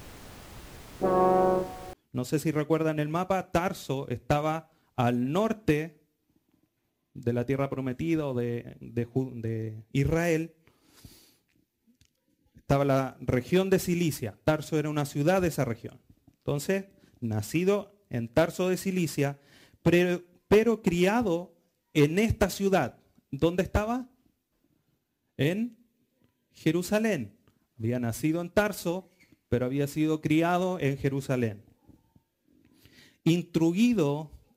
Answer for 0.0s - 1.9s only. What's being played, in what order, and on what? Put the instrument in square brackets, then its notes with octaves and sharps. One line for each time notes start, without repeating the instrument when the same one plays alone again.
[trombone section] C#2 F#3